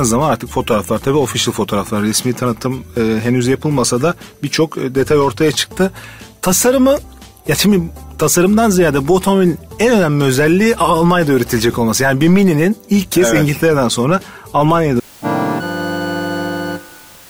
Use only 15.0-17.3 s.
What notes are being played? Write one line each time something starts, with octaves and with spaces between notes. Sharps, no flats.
A2 C3 D#3 G3 A#3 D4
G2 F3 F#6